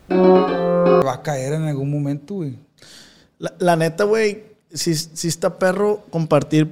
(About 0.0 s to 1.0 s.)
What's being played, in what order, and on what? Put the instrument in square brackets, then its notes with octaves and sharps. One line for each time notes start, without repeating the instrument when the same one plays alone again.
[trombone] F#3 [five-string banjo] E4 F#4
[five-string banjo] E4 F#4
F#4 G#4
[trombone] F3 [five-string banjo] G4 A4
[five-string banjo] F#4 G#4